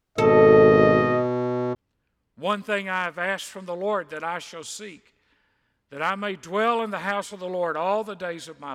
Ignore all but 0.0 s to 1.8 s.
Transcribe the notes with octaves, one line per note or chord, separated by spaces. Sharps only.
G#1 B2 A4 D#5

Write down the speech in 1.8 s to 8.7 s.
One thing I have asked from the Lord that I shall seek that I may dwell in the house of the Lord all the days of my